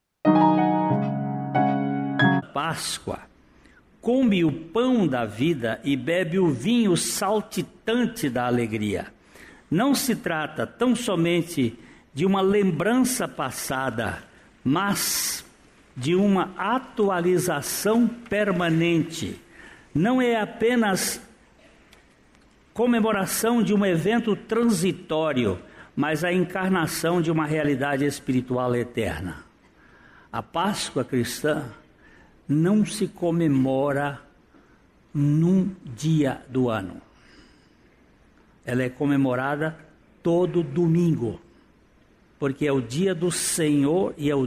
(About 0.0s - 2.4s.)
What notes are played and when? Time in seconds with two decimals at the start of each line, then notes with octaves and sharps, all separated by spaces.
0.25 D#3 F#3 D#4 D#5
0.35 G#5
0.41 A#5
0.58 F#5
0.90 C#3 G#3 C#4
1.55 C#3 G#3 C#4 F#5
2.19 C#3 F#3 G#6